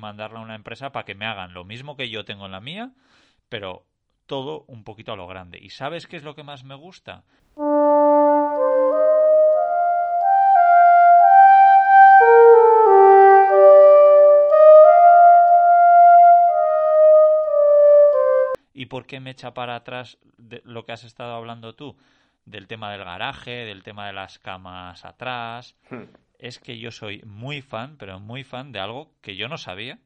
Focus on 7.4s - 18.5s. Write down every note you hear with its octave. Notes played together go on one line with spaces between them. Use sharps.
D4
C5
D#5
F5
G5
F5
G5
G5
A#4
A4
G4
D5
D#5
F5
F5
D#5
D5
C5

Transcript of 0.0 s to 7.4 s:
mandarlo a una empresa para que me hagan lo mismo que yo tengo en la mía, pero todo un poquito a lo grande. ¿Y sabes qué es lo que más me gusta?